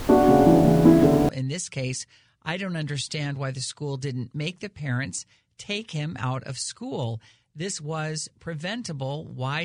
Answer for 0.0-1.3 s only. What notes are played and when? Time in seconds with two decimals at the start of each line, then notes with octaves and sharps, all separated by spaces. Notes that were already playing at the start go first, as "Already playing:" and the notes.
0.09 B3 D4 F#4
0.28 C#3
0.46 E3
0.65 C#3
0.84 B3 E4
1.03 D3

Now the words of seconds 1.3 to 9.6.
in this case. I don't understand why the school didn't make the parents take him out of school. This was preventable. Why